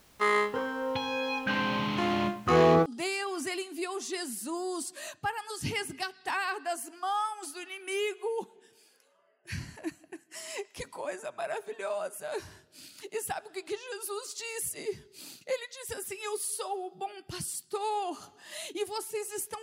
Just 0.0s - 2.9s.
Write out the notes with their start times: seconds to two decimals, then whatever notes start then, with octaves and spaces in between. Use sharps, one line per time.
0.21 G#3
0.54 C4 A#4 C5 C#6
0.96 G#5
1.47 G#3 D4 C6 G6
1.98 F4
2.48 E2 E3 F#4 A4 D#6